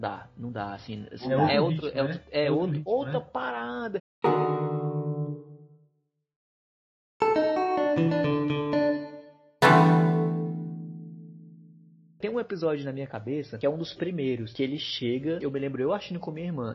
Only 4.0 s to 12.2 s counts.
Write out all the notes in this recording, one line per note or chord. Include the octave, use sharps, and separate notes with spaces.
D3 D#3 F#4 G#4 A#4
A4
D#4
F#4
D4
E3
D4
D3
D3
D4
D3 E3 G3 A3 B3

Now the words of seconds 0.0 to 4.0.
dá. Não dá, assim. É outro É outro. É, outro- é É outro outro- ritmo, outra né? parada.